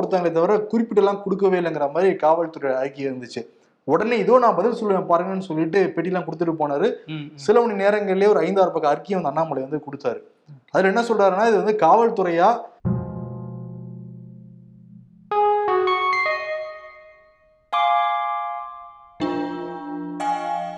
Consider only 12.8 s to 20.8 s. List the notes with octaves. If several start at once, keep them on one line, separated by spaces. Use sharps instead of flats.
B2 F3 G#3
G#4
F#4
C#6
C7
D#5
F5 G#5 C6 D6
F3 D4 F4
D#5 F5 G5 G#5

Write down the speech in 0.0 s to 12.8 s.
கொடுத்தாங்களே தவிர குறிப்பிட்டெல்லாம் கொடுக்கவே இல்லைங்கிற மாதிரி காவல்துறை அறிக்கை இருந்துச்சு. உடனே இதோ நான் பதில் சொல்லுவேன் பாருங்கன்னு சொல்லிட்டு பெட்டிலாம் கொடுத்துட்டு போனாரு. சில மணி நேரங்கள்லயே ஒரு ஐந்தாறு பக்கம் அறிக்கையை வந்து அண்ணாமலை வந்து கொடுத்தாரு. அதுல என்ன சொல்றாருன்னா இது வந்து காவல்துறையா